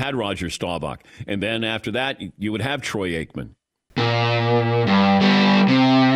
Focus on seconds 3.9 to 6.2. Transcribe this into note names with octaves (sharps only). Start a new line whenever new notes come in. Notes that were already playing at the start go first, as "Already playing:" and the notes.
A#2
G2
G3 B3
C3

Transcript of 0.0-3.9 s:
had Roger Staubach, and then after that, you would have Troy Aikman.